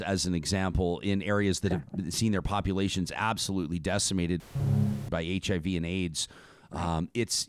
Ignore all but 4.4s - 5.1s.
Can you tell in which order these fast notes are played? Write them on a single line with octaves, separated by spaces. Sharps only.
C#3 G#2 G#3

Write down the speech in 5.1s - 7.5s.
by HIV and AIDS. Um, it's